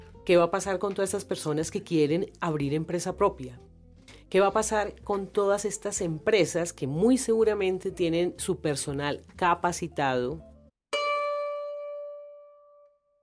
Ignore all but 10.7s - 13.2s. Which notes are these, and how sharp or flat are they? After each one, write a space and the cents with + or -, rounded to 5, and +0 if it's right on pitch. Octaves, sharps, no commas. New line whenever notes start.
D5 -15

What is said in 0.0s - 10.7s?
¿qué va a pasar con todas estas personas que quieren abrir empresa propia? ¿Qué va a pasar con todas estas empresas que muy seguramente tienen su personal capacitado,